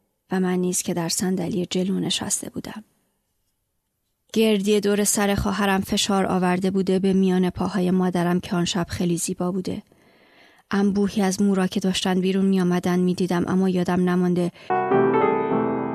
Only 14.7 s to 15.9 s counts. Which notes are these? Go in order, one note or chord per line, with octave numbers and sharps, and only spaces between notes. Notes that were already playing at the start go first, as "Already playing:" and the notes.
Already playing: C2 F#4
C3 E3 A3 G4
A4
C2 G#4
C3 E3 A3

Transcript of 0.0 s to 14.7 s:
و من نیز که در صندلی جلو نشسته بودم. گردی دور سر خواهرم فشار آورده بوده به میان پاهای مادرم که آن شب خیلی زیبا بوده. انبوهی از مورا که داشتن بیرون می آمدن می دیدم اما یادم نمانده